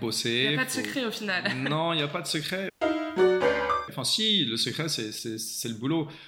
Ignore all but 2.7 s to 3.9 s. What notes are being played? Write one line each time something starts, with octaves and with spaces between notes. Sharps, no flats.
D#4 E4 F5
F#3 F#4 D5
D2 C#4 B4 D5 G6 C7
D6